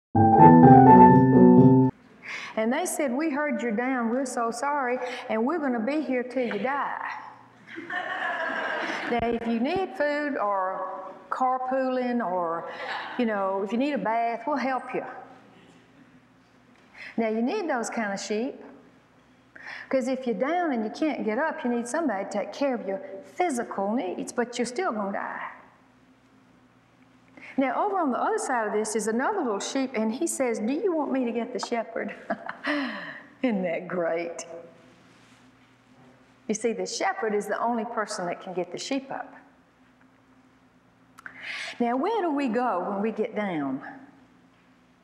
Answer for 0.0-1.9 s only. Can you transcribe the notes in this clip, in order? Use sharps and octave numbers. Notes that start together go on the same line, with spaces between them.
A2 G5
G5
E3 B3 A5
C3 G5
F#5
F#3 B3 A5
A5
C3
F#3 B3
C3